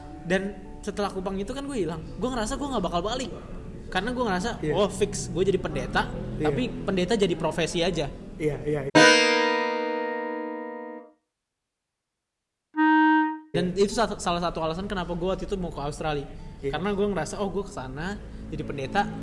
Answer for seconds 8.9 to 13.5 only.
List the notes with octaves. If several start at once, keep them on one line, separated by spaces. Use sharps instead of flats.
A#3 B3 D#4
D#4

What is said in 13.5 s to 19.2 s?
dan itu salah satu alasan kenapa gue waktu itu mau ke Australia Iya. karena gue ngerasa oh gue ke sana jadi pendeta